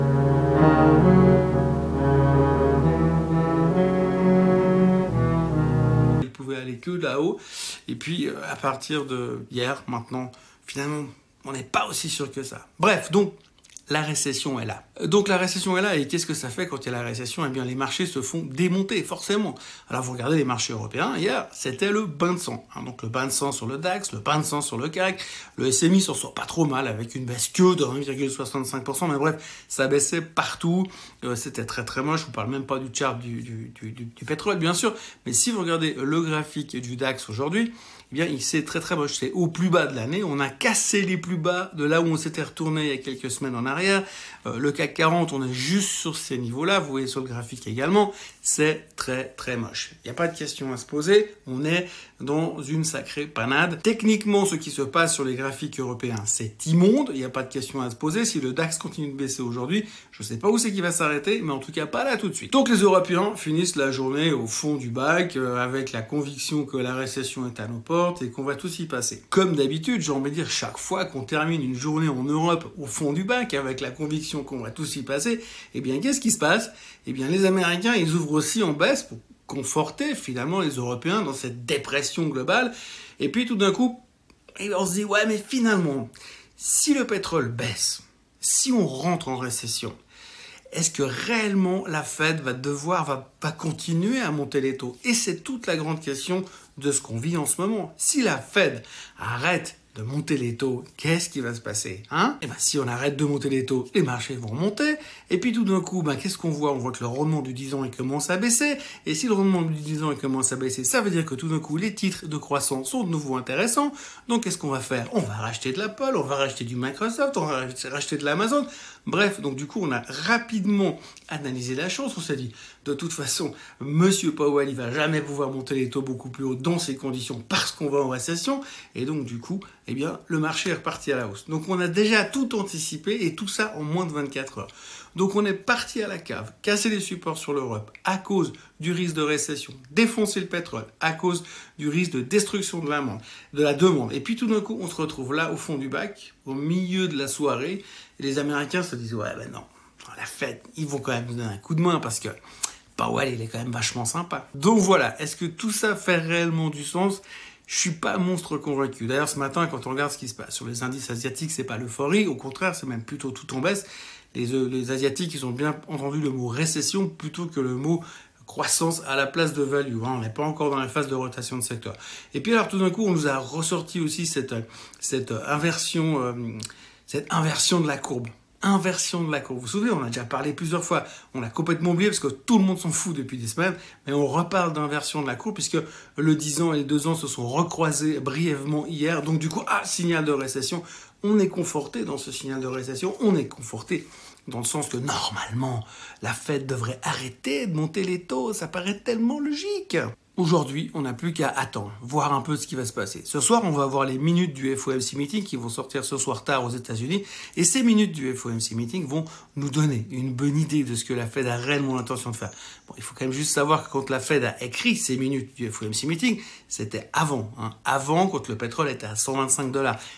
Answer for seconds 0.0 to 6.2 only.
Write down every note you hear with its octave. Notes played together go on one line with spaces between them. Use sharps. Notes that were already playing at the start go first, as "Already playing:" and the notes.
Already playing: D#2 C#3
D#3
F#3
D#2 C#3
C#3
E3
D#2 C#3 E3
F#3
C#2 B2 E3
D#3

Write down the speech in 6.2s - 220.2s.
il pouvait aller que là-haut. Et puis, euh, à partir de hier, maintenant, finalement, on n'est pas aussi sûr que ça. Bref, donc, la récession est là. Donc la récession est là et qu'est-ce que ça fait quand il y a la récession? Eh bien les marchés se font démonter forcément. Alors vous regardez les marchés européens, hier c'était le bain de sang. Hein. donc le bain de sang sur le DAX, le bain de sang sur le CAC, le SMI s'en sort pas trop mal avec une baisse que de 1,65%, mais bref, ça baissait partout, euh, c'était très très moche, je vous parle même pas du chart du, du, du, du pétrole bien sûr, mais si vous regardez le graphique du DAX aujourd'hui, eh bien, il s'est très très moche. C'est au plus bas de l'année. On a cassé les plus bas de là où on s'était retourné il y a quelques semaines en Euh, le CAC 40, on est juste sur ces niveaux-là. Vous voyez sur le graphique également. c'est très très moche. Il n'y a pas de question à se poser, on est dans une sacrée panade. Techniquement, ce qui se passe sur les graphiques européens, c'est immonde, il n'y a pas de question à se poser. Si le DAX continue de baisser aujourd'hui, je ne sais pas où c'est qu'il va s'arrêter, mais en tout cas pas là tout de suite. Donc les Européens finissent la journée au fond du bac euh, avec la conviction que la récession est à nos portes et qu'on va tous y passer. Comme d'habitude, j'ai envie de dire chaque fois qu'on termine une journée en Europe au fond du bac avec la conviction qu'on va tous y passer, eh bien qu'est-ce qui se passe? Eh bien les Américains, ils ouvrent aussi en baisse pour conforter finalement les Européens dans cette dépression globale. Et puis tout d'un coup, on se dit ouais mais finalement, si le pétrole baisse, si on rentre en récession, est-ce que réellement la Fed va devoir, va, va continuer à monter les taux? Et c'est toute la grande question de ce qu'on vit en ce moment. Si la Fed arrête de monter les taux, qu'est-ce qui va se passer hein? Eh ben, si on arrête de monter les taux, les marchés vont monter. Et puis tout d'un coup, ben, qu'est-ce qu'on voit? On voit que le rendement du 10 ans commence à baisser. Et si le rendement du 10 ans commence à baisser, ça veut dire que tout d'un coup, les titres de croissance sont de nouveau intéressants. Donc qu'est-ce qu'on va faire? On va racheter de l'Apple, on va racheter du Microsoft, on va racheter de l'Amazon. Bref, donc du coup, on a rapidement analysé la chose. On s'est dit, de toute façon, Monsieur Powell, il va jamais pouvoir monter les taux beaucoup plus haut dans ces conditions parce qu'on va en récession. Et donc du coup, eh bien, le marché est reparti à la hausse. Donc on a déjà tout anticipé et tout ça en moins de 24 heures. Donc on est parti à la cave, casser les supports sur l'Europe à cause du risque de récession, défoncer le pétrole à cause du risque de destruction de la de la demande. Et puis tout d'un coup, on se retrouve là au fond du bac, au milieu de la soirée, et les Américains se disent ouais ben non, la fête, ils vont quand même donner un coup de main parce que Powell il est quand même vachement sympa. Donc voilà, est-ce que tout ça fait réellement du sens? Je suis pas monstre convaincu. D'ailleurs, ce matin, quand on regarde ce qui se passe sur les indices asiatiques, c'est pas l'euphorie. Au contraire, c'est même plutôt tout en baisse. Les, euh, les Asiatiques, ils ont bien entendu le mot récession plutôt que le mot croissance à la place de value. Hein. On n'est pas encore dans la phase de rotation de secteur. Et puis alors tout d'un coup, on nous a ressorti aussi cette, cette inversion, euh, cette inversion de la courbe inversion de la courbe. Vous vous souvenez, on a déjà parlé plusieurs fois. On a complètement oublié parce que tout le monde s'en fout depuis des semaines. Mais on reparle d'inversion de la courbe puisque le 10 ans et le 2 ans se sont recroisés brièvement hier. Donc du coup, ah, signal de récession. On est conforté dans ce signal de récession. On est conforté dans le sens que normalement, la Fed devrait arrêter de monter les taux. Ça paraît tellement logique. Aujourd'hui, on n'a plus qu'à attendre, voir un peu ce qui va se passer. Ce soir, on va voir les minutes du FOMC meeting qui vont sortir ce soir tard aux États-Unis. Et ces minutes du FOMC meeting vont nous donner une bonne idée de ce que la Fed a réellement l'intention de faire. Bon, il faut quand même juste savoir que quand la Fed a écrit ces minutes du FOMC meeting, c'était avant, hein, avant quand le pétrole était à 125 dollars.